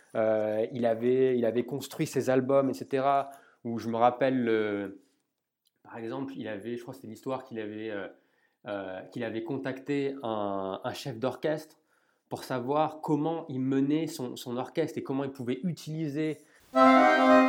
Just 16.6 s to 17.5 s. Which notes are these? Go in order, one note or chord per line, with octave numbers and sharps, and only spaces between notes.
C4 E5
F5
D#4 G4 F#5
G5
C4 F5
D#5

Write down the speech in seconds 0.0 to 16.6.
euh, il, avait, il avait construit ses albums, etc. Où je me rappelle, par exemple, il avait, je crois que c'était l'histoire qu'il avait, euh, euh, qu'il avait contacté un, chef d'orchestre pour savoir comment il menait son, son, orchestre et comment il pouvait utiliser